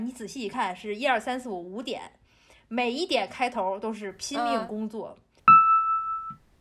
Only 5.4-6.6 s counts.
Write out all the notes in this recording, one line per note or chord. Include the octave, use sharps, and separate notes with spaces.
E6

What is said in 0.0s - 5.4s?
你仔细一看，是一二三四五五点，每一点开头都是拼命工作，